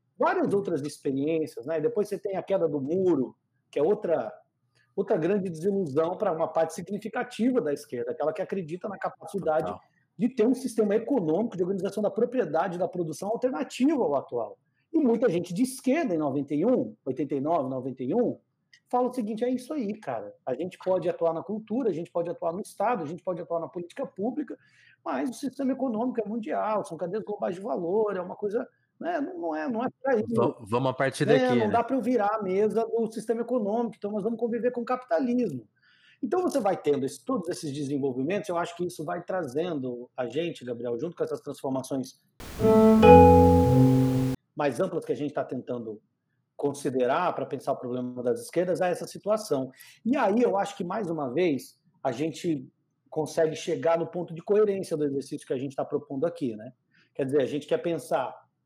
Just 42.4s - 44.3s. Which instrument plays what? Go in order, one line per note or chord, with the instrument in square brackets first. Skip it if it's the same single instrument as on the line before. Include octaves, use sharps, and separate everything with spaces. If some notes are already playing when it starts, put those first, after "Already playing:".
[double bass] A3
[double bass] F2 [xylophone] A4 B4 G#5
[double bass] C3